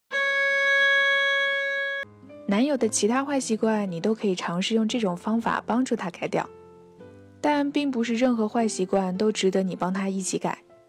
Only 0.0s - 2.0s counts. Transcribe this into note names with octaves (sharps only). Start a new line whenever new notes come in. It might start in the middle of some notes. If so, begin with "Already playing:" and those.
C#5